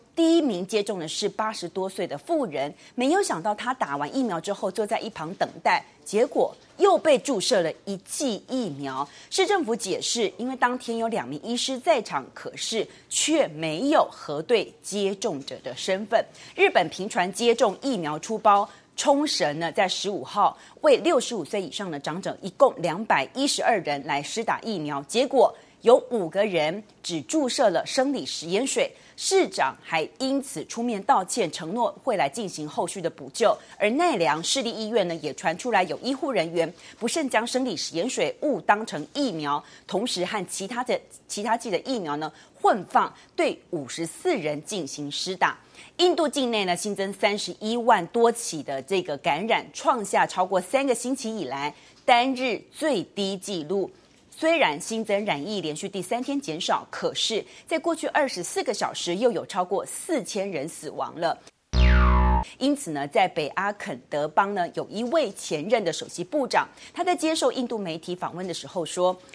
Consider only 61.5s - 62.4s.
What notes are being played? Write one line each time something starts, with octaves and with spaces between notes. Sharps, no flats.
B1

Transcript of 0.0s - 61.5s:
第一名接种的是八十多岁的妇人，没有想到他打完疫苗之后坐在一旁等待，结果又被注射了一剂疫苗。市政府解释，因为当天有两名医师在场，可是却没有核对接种者的身份。日本频传接种疫苗出包。冲绳呢，在十五号为六十五岁以上的长者，一共两百一十二人来施打疫苗，结果有五个人只注射了生理食盐水，市长还因此出面道歉，承诺会来进行后续的补救。而奈良市立医院呢，也传出来有医护人员不慎将生理食盐水误当成疫苗，同时和其他的其他剂的疫苗呢混放，对五十四人进行施打。印度境内呢，新增三十一万多起的这个感染，创下超过三个星期以来单日最低纪录。虽然新增染疫连续第三天减少，可是，在过去二十四个小时又有超过四千人死亡了。